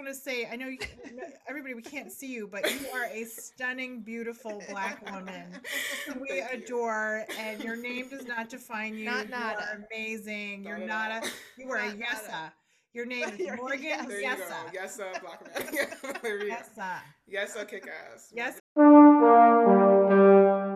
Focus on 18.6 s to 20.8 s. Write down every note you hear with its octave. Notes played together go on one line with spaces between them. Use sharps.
D4
A#3
G3
G3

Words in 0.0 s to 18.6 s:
want to say, I know you, everybody we can't see you, but you are a stunning, beautiful black woman we Thank you. adore, and your name does not define you. Not you nada. are amazing. You're Not not a. You are a Not nada. Your name is Morgan yes. There you go. Yesa. Yes, uh, there you go. Yesa. Yes, a kick ass. Yes,